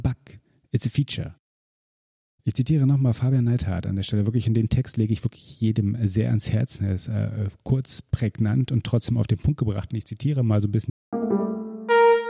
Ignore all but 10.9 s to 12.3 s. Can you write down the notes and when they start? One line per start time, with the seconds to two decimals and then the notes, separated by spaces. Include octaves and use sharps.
11.13 A#3
11.22 A3
11.30 G3
11.39 A3
11.89 A#4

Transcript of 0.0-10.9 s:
a bug, it's a feature. Ich zitiere nochmal Fabian Neithardt an der Stelle. Wirklich in den Text lege ich wirklich jedem sehr ans Herzen. Er ist äh, kurz, prägnant und trotzdem auf den Punkt gebracht. Und ich zitiere mal so ein bisschen